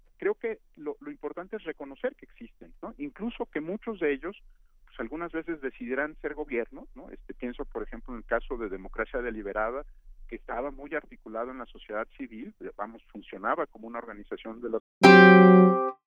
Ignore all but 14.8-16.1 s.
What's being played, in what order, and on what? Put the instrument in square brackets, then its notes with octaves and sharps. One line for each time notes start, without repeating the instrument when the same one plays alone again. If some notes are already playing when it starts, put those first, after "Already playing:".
[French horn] F#3 [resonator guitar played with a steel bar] C4 G4